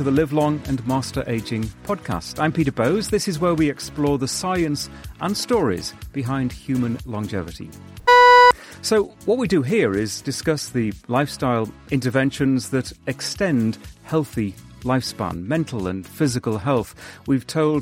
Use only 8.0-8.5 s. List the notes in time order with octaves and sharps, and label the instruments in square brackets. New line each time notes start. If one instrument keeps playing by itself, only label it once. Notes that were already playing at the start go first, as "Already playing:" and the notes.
[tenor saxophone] B4